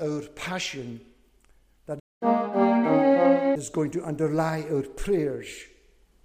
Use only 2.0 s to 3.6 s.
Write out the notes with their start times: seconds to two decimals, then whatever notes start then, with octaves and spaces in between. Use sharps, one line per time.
2.23 G#3 A#3
2.54 G3 A#3
2.85 D#3 C#4
3.16 F3